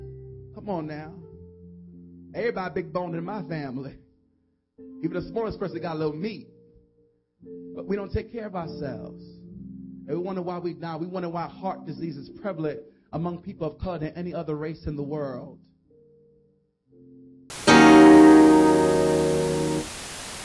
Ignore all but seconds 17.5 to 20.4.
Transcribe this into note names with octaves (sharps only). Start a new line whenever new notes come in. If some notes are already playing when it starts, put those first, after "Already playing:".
D#2 D#3 F#3 C#4 D#4 F5